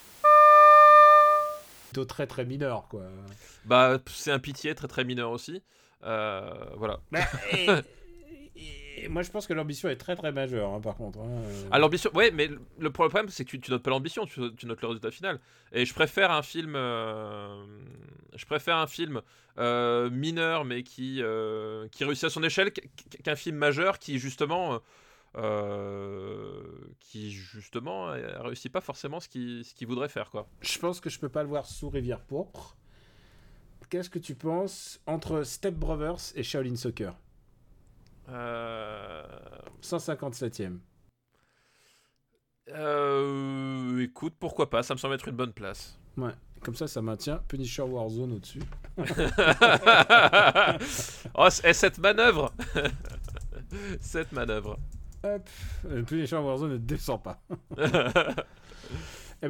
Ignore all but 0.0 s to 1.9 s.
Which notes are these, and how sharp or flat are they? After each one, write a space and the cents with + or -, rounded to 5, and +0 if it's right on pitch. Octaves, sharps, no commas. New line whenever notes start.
D5 +35